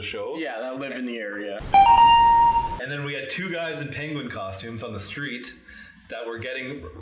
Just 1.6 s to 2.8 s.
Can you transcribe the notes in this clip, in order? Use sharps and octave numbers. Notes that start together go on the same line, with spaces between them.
G5
A#5
A#5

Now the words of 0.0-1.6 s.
show. yeah, that live in the area.